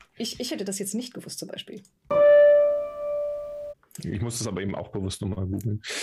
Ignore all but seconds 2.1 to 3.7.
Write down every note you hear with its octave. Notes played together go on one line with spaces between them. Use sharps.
D5 E5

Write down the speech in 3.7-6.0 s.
Ich muss das aber eben auch bewusst nochmal googeln.